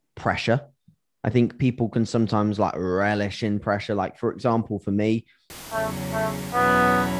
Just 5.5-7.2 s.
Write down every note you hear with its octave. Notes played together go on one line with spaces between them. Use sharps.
E2 C#3 F#3 A3 C#4
A3
E2 B2 F#3 B3 C#4 E4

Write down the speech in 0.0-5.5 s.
pressure. I think people can sometimes like relish in pressure. Like for example, for me,